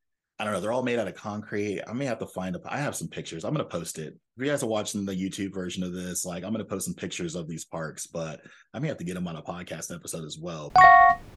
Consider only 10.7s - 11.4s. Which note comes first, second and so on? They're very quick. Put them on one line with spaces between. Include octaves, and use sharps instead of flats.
F#5 C#6 A#6 F5